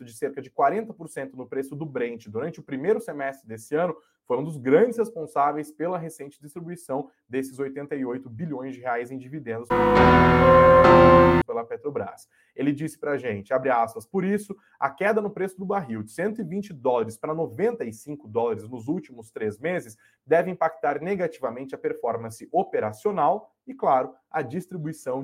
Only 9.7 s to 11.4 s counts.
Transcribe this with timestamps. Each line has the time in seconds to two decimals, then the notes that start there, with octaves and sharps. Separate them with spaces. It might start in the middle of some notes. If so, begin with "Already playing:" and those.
Already playing: G#1 G#2 F3 B3 B4
9.95 F1 E2 B2
10.40 C5
10.84 E2 C3 F3 C5